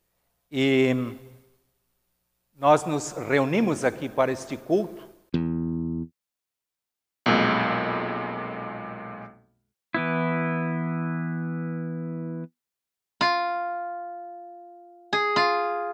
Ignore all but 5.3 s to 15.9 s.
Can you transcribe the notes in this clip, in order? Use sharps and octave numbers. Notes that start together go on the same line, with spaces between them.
E2
B1 F2 A#2 G#3
E3 B3 E4
F4
G#4
F4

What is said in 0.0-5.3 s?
E nós nos reunimos aqui para este culto